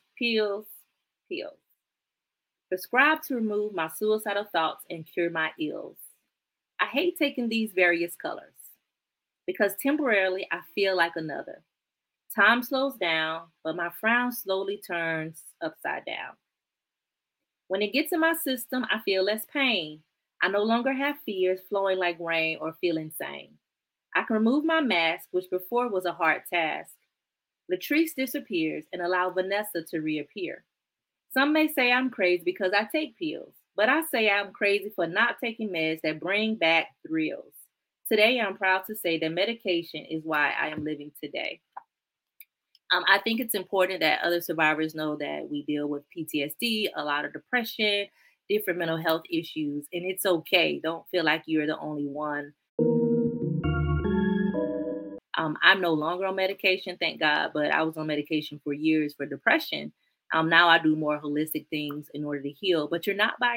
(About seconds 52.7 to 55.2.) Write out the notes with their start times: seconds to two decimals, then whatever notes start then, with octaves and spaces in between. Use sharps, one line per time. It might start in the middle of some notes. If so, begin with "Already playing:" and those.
52.79 D#3 E3 A#3 B3 A#4
53.42 D3 F3
53.64 D#2 D3 D#3 F4 C#6 F6
54.04 F#3 G#3 A5 G#6
54.54 D4 D#4 B4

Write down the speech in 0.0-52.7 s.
pills, pills. Prescribed to remove my suicidal thoughts and cure my ills. I hate taking these various colors because temporarily I feel like another. Time slows down, but my frown slowly turns upside down. When it gets in my system, I feel less pain. I no longer have fears flowing like rain or feel insane. I can remove my mask, which before was a hard task. Latrice disappears and allow Vanessa to reappear. Some may say I'm crazy because I take pills, but I say I'm crazy for not taking meds that bring back thrills. Today, I'm proud to say that medication is why I am living today. Um, I think it's important that other survivors know that we deal with PTSD, a lot of depression, different mental health issues, and it's okay. Don't feel like you're the only one